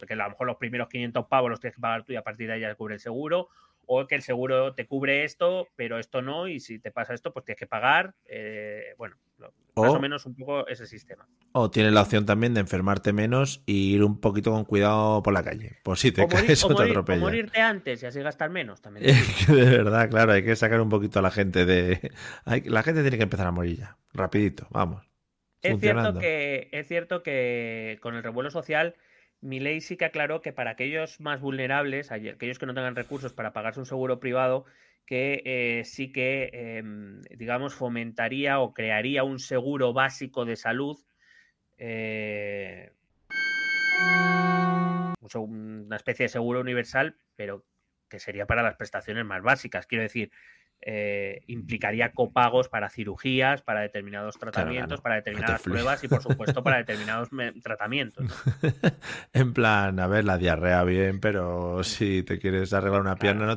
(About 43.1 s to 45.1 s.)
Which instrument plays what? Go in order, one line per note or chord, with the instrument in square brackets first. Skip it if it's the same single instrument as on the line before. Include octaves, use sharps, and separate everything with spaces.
[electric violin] G6 C#7
[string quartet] F3 F#4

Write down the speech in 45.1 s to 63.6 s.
una especie de seguro universal, pero que sería para las prestaciones más básicas. Quiero decir, eh, implicaría copagos para cirugías, para determinados tratamientos, para determinadas pruebas y por supuesto para determinados tratamientos. en plan, a ver, la diarrea bien, pero si te quieres arreglar una pierna no